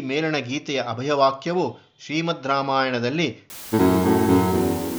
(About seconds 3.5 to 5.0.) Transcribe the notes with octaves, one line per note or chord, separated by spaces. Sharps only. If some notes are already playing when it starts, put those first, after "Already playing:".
A2
F#2
A2
F#2
E2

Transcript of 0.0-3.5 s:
ಮೇಲಣ ಗೀತೆಯ ಅಭಯವಾಕ್ಯವು ಶ್ರೀಮದ್ ರಾಮಾಯಣದಲ್ಲಿ